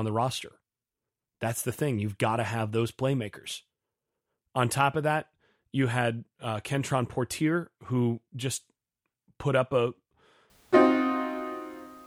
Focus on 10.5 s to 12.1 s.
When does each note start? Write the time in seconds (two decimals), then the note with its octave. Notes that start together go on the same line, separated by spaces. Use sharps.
10.73 C4 D#4 F4 F#4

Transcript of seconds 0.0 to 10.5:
the roster. That's the thing. You've got to have those playmakers. On top of that, You had uh, Kentron Poitier, who just put up a